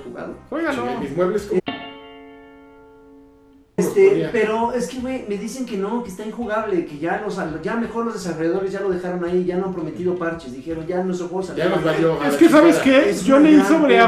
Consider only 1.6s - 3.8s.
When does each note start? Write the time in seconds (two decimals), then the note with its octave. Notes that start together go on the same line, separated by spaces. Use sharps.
1.68 C#4 A4 F5